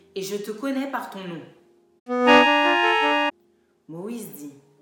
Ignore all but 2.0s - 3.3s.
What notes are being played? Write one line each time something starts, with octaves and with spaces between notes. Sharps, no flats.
B3
D4 G#5 A#5
D4
F4
A4
D4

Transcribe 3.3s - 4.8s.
Moïse dit,